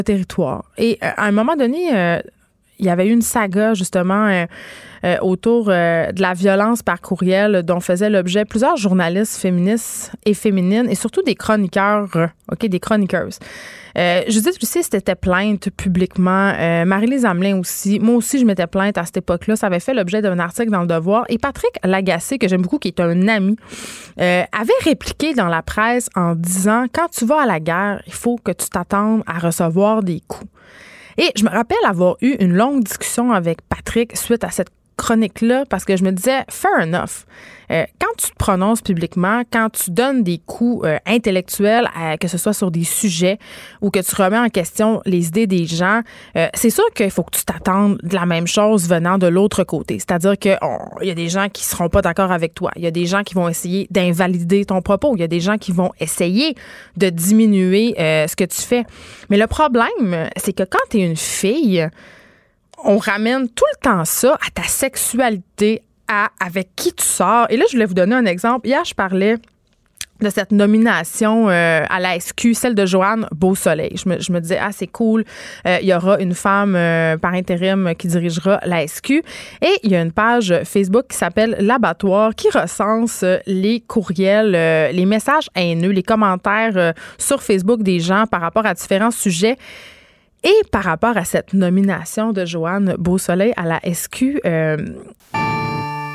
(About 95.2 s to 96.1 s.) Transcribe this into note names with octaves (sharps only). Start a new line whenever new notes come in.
A#1 D#2 A2 D3 A5 D6 A6 D7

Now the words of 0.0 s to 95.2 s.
territoire. Et à un moment donné, il y avait eu une saga justement euh, euh, autour de la violence par courriel dont faisaient l'objet plusieurs journalistes féministes et féminines et surtout des chroniqueurs, ok, des chroniqueuses. Euh, Judith Lucie s'était plainte publiquement. Marie-Lise Hamelin aussi. Moi aussi, je m'étais plainte à cette époque-là. Ça avait fait l'objet d'un article dans Le Devoir. Et Patrick Lagacé, que j'aime beaucoup, qui est un ami, avait répliqué dans la presse en disant quand tu vas à la guerre, il faut que tu t'attendes à recevoir des coups. Et je me rappelle avoir eu une longue discussion avec Patrick suite à cette chronique-là parce que je me disais, fair enough. Euh, quand tu te prononces publiquement, quand tu donnes des coups euh, intellectuels, que ce soit sur des sujets ou que tu remets en question les idées des gens, euh, c'est sûr qu'il faut que tu t'attendes de la même chose venant de l'autre côté. C'est-à-dire qu'il y a des gens qui seront pas d'accord avec toi. Il y a des gens qui vont essayer d'invalider ton propos. Il y a des gens qui vont essayer de diminuer ce que tu fais. Mais le problème, c'est que quand tu es une fille, on ramène tout le temps ça à ta sexualité, à avec qui tu sors. Et là, je voulais vous donner un exemple. Hier, je parlais de cette nomination euh, à la SQ, celle de Joanne Beausoleil. Je me, je me disais, ah, c'est cool, euh, il y aura une femme euh, par intérim qui dirigera la SQ. Et il y a une page Facebook qui s'appelle L'Abattoir qui recense les courriels, les messages haineux, les commentaires sur Facebook des gens par rapport à différents sujets. Et par rapport à cette nomination de Joanne Beausoleil à la SQ, euh,